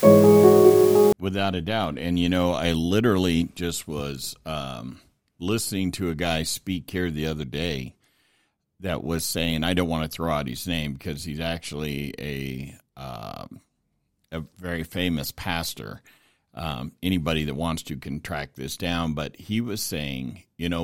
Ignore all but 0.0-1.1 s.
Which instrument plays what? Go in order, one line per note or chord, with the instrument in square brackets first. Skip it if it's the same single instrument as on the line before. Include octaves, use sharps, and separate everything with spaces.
[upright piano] G#2 E3 G#3 C#5
G#4
F#4
F#4
G#4